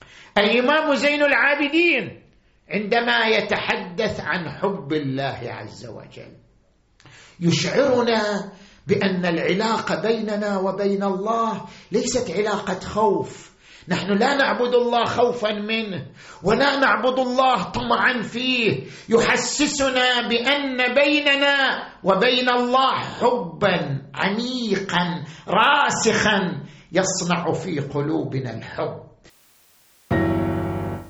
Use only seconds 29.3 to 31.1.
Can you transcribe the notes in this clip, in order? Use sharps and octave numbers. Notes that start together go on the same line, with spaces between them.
G1 E2 E3 F#3 E4 A#6